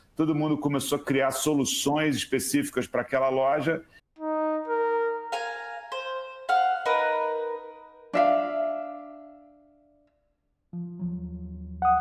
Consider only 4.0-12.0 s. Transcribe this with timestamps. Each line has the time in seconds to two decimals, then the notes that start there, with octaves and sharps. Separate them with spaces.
4.19 D#4
4.67 A#4
5.32 F5 G#5 A#5
5.92 C5
6.49 F5 F#5 F6
6.86 D#4 A#4 B4
8.13 D4 E5 F5
10.73 F3
10.99 D#2 F3 F#3
11.82 F#5 D#6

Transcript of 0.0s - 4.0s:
todo mundo começou a criar soluções específicas para aquela loja.